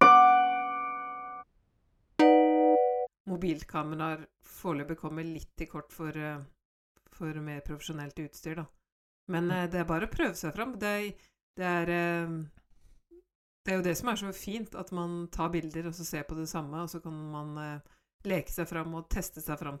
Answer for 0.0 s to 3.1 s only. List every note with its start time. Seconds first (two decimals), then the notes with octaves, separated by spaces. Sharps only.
0.01 F#5 D6
2.19 D#4 B4 D5 F#5